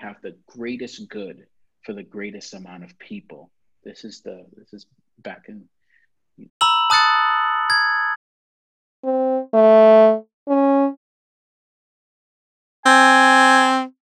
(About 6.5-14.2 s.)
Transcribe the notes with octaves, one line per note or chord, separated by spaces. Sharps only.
A#5 B5 E6 F#7
A5 D#6 F#6 A6 C#7
G#6
C4
A3
C#4
C4 G#5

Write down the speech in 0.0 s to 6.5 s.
have the greatest good for the greatest amount of people? This is the this is back in you